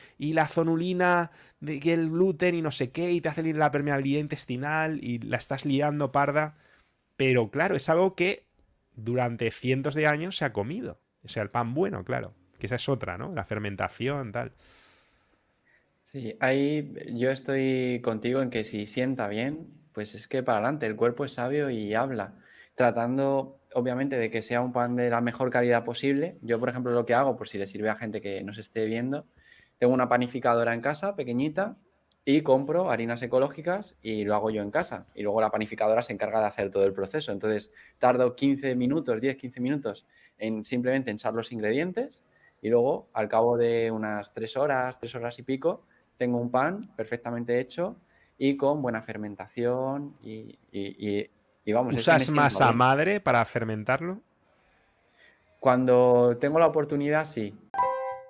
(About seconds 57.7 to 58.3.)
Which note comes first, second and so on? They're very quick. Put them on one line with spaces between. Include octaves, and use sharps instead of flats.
G5 B5 C5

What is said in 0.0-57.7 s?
y la zonulina, que el gluten y no sé qué, y te hace la permeabilidad intestinal, y la estás liando parda. Pero claro, es algo que durante cientos de años se ha comido. O sea, el pan bueno, claro. Que esa es otra, ¿no? La fermentación, tal. Sí, ahí yo estoy contigo en que si sienta bien, pues es que para adelante, el cuerpo es sabio y habla. Tratando obviamente de que sea un pan de la mejor calidad posible. Yo, por ejemplo, lo que hago, por si le sirve a gente que nos esté viendo, tengo una panificadora en casa, pequeñita, y compro harinas ecológicas y lo hago yo en casa. Y luego la panificadora se encarga de hacer todo el proceso. Entonces, tardo 15 minutos, 10, 15 minutos en simplemente echar los ingredientes y luego, al cabo de unas 3 horas, 3 horas y pico, tengo un pan perfectamente hecho y con buena fermentación y, ¿Usas masa madre para fermentarlo? Cuando tengo la oportunidad, sí.